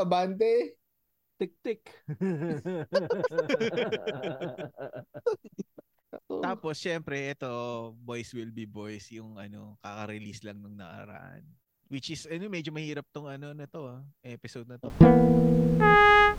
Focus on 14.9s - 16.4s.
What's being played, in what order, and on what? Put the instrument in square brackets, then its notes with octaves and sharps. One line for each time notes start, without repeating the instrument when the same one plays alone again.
[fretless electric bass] E3 A#3 B3
[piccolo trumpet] G#4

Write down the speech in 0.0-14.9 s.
Abante? Tik-tik. Tapos, syempre, ito, Boys Will Be Boys, yung ano, kaka-release lang nung nakaraan. Which is, ano, medyo mahirap tong ano na to, ah, episode na to.